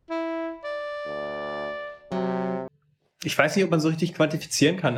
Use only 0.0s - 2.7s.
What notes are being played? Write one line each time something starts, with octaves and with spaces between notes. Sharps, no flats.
E4
D5
D2
C3 F#3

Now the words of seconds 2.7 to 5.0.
ich weiß nicht, ob man so richtig quantifizieren kann.